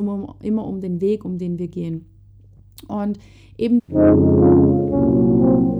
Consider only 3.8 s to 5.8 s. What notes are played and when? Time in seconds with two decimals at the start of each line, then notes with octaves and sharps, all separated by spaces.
3.91 F2 C#3 G#3 C4 D#4
4.41 C#4 F4
4.90 C2 A#2 F#3 C#4
5.39 C4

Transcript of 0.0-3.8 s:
um, immer um den Weg, um den wir gehen. Und eben